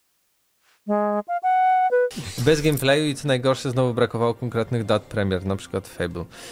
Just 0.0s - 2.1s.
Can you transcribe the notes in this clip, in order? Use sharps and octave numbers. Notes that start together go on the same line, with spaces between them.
G#3
F5
F#5
B4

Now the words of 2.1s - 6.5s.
Bez gameplayu i co najgorsze, znowu brakowało konkretnych dat premier, na przykład Fable.